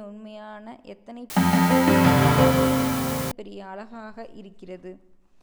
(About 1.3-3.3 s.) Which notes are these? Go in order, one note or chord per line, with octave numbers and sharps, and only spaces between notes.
F2
F2
C4
G2
F1
D#2
C4